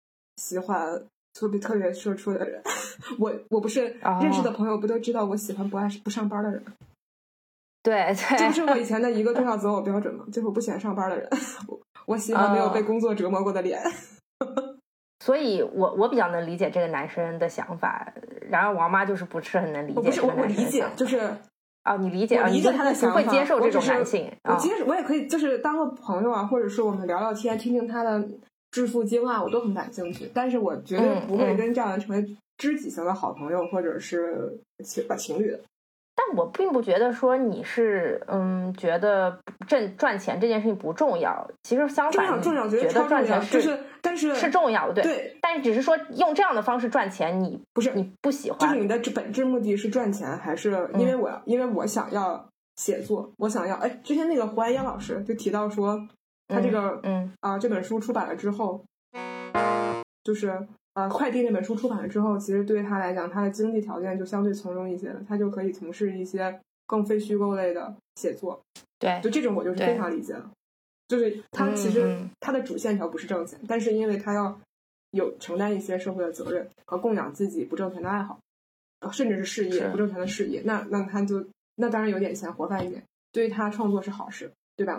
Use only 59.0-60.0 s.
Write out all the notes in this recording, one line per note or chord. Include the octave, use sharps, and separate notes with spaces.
F#3 B3
A#2 G#3 F4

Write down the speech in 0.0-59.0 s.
喜欢。特别特别社畜的人，我我不是认识的朋友不都知道我喜欢不爱不上班的人？对对，这不是我以前的一个重要择偶标准吗？就是我不喜欢上班的人，我喜欢没有被工作折磨过的脸。所以我我比较能理解这个男生的想法，然而王妈就是不是很能理解。我不是我我理解，就是哦，你理解，我理解他的想法，不会接受这种男性。我接受，我也可以就是当个朋友啊，或者是我们聊聊天，听听他的。致富经啊，我都很感兴趣，但是我绝对不会跟这样的成为知己型的好朋友，嗯、或者是情情侣的。但我并不觉得说你是嗯，觉得挣赚钱这件事情不重要。其实相反，重要，重要，觉得赚钱是、就是，但是是重要的，对。对，但只是说用这样的方式赚钱，你不是你不喜欢，就是你的本质目的是赚钱，还是因为我、嗯、因为我想要写作，我想要哎，之前那个胡安烟老师就提到说。他这个，嗯啊、呃，这本书出版了之后，